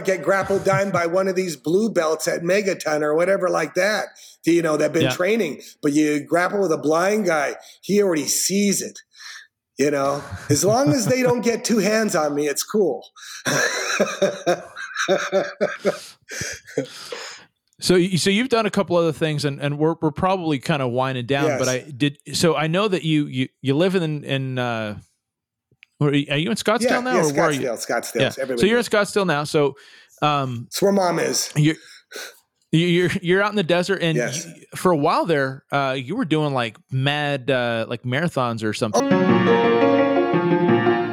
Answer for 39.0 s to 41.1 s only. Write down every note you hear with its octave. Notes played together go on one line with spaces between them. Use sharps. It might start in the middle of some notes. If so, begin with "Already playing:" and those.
Already playing: C#4
F#3
A#2
A#3
A#3
C#4
C#4
F4
F3
F3
A#2
F4